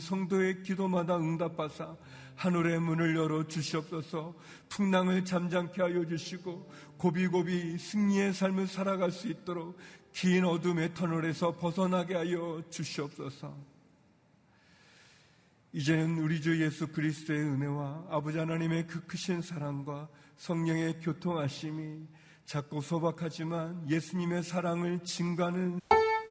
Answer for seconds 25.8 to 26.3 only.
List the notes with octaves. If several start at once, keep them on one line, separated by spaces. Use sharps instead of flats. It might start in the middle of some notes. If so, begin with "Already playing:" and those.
A4